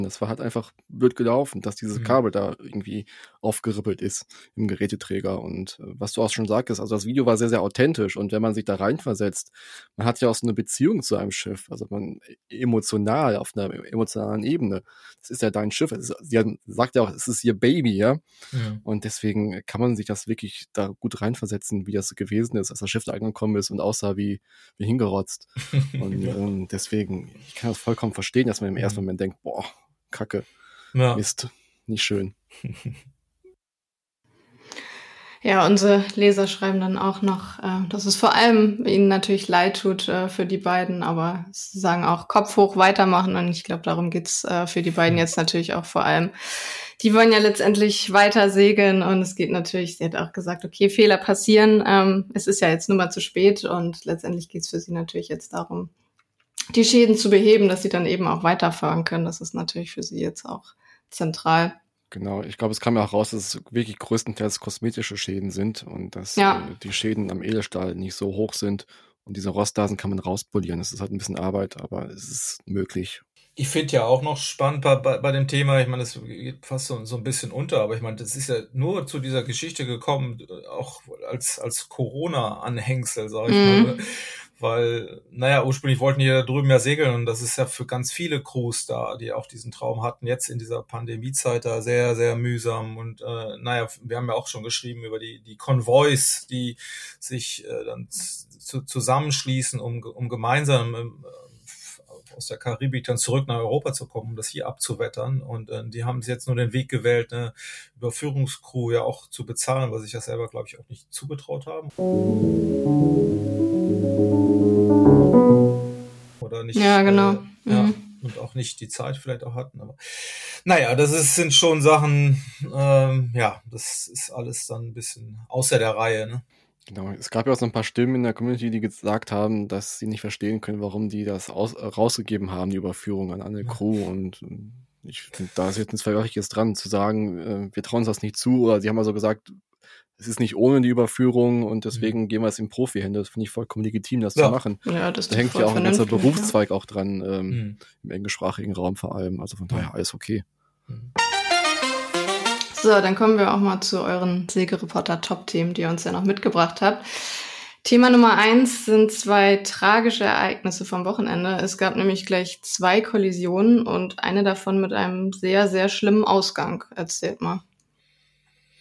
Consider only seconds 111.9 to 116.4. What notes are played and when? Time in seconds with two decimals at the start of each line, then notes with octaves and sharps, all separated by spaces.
111.98 F#3
112.12 G#2
112.27 A3
112.42 E2
112.56 G#3
112.70 C#4
112.85 D3
113.00 E2
113.15 G#3
113.30 G#2
113.44 C#4
113.59 E4
113.73 F#3
113.88 G#2
114.03 C#4
114.17 G#2
114.31 D4
114.46 G#2
114.61 G#3
114.76 G#2
114.89 D4
115.05 C#2
115.19 F#3
115.33 B3
115.49 B2